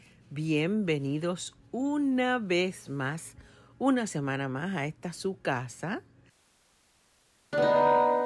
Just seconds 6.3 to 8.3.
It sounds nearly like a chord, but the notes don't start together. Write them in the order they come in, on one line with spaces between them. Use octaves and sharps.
D4 B3 D#4